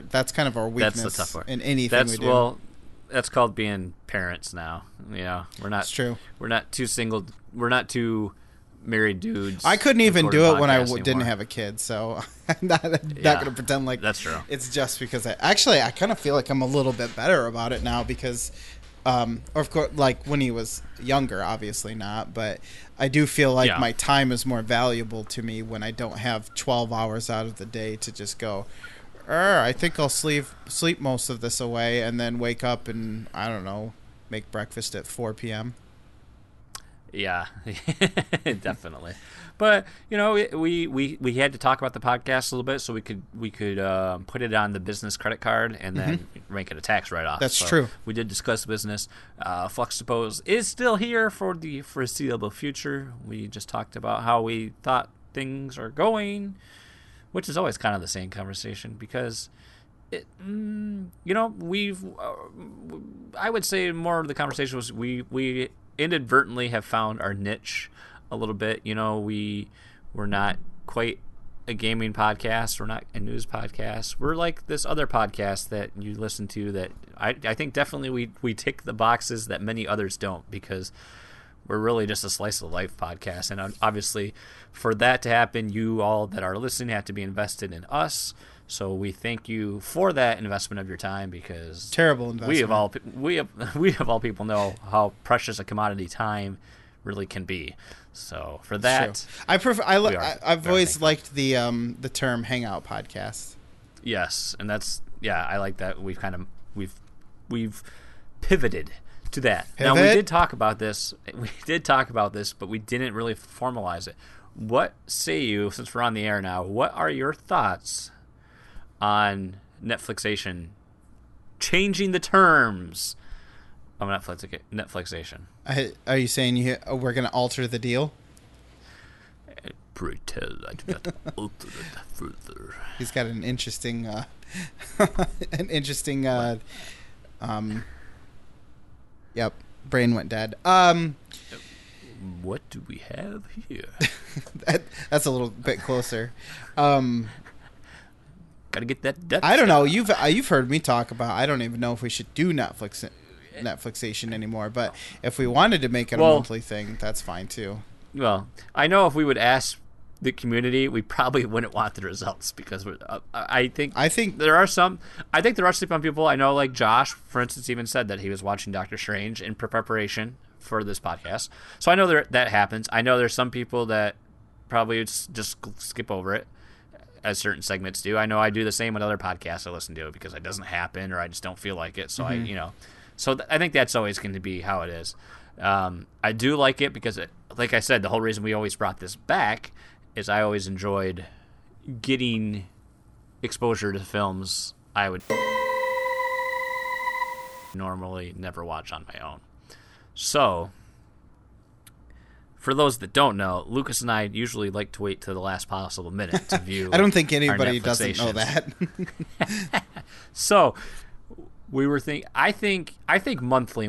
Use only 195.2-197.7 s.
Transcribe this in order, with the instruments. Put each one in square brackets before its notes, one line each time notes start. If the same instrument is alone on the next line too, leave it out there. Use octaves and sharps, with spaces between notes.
[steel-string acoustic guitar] C5 [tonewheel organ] B5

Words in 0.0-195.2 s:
that's kind of our weakness That's the tough part. in anything That's we do. well, that's called being parents now. You know, we're not. it's true. We're not two single. We're not two married dudes. I couldn't even do it when I didn't have a kid, so I'm not, not Yeah, going to pretend like That's true. it's just because I actually I kind of feel like I'm a little bit better about it now because, um, or of course, like when he was younger, obviously not, but I do feel like Yeah. my time is more valuable to me when I don't have 12 hours out of the day to just go. "Er, I think I'll sleep sleep most of this away and then wake up and I don't know make breakfast at 4 p.m. Yeah, definitely. But you know, we, we we had to talk about the podcast a little bit so we could we could um, put it on the business credit card and then rank it a tax write off. Mm-hmm. That's true. We did discuss business. Uh, Fluxtapose is still here for the foreseeable future. We just talked about how we thought things are going, which is always kind of the same conversation because. It, mm, you know, we've. Uh, I would say more of the conversation was we we inadvertently have found our niche a little bit. You know, we we're not quite a gaming podcast. We're not a news podcast. We're like this other podcast that you listen to that I, I think definitely we, we tick the boxes that many others don't because we're really just a slice of life podcast. And uh, obviously, for that to happen, you all that are listening have to be invested in us. So we thank you for that investment of your time because Terrible investment. we of all we of, we of all people know how precious a commodity time really can be. So for that, I prefer. I, li- are- I I've always thankful. liked the um the term hangout podcast. yes, and that's yeah, I like that. We've kind of we've we've pivoted to that. Now we did talk about this. We did talk about this, but we didn't really formalize it. What say you since we're on the air now? What are your thoughts on Netflixation changing the terms of Netflix Netflixation? I, are you saying you uh, we're going to alter the deal? Pray tell, I do not alter it further. He's got an interesting, uh, an interesting, uh, um, yep, brain went dead. Um, What do we have here? that, that's a little bit closer. Um, Gotta get that death. I don't know. You've uh, you've heard me talk about. I don't even know if we should do Netflix Netflixation anymore. But if we wanted to make it a monthly thing, that's fine too. Well, I know if we would ask the community, we probably wouldn't want the results because we're, uh, I think I think there are some. I think there are some people I know, like Josh, for instance, even said that he was watching Doctor Strange in preparation for this podcast. So I know there, that happens. I know there's some people that probably just, just skip over it, as certain segments do. I know I do the same with other podcasts I listen to because it doesn't happen or I just don't feel like it. So I, you know, so th- I think that's always going to be how it is. Um, I do like it because, it, like I said, the whole reason we always brought this back is I always enjoyed getting exposure to films I would